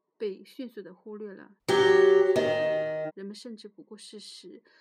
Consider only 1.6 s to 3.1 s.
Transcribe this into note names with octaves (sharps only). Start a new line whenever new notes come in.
F#3 G4
D#3